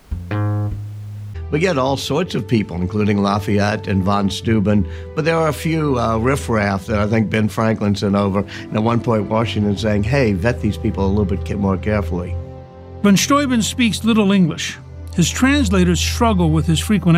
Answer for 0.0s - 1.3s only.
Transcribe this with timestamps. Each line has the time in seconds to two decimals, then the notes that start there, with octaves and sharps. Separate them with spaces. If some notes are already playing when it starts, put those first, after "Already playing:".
0.11 F2
0.31 G#2
0.71 G#2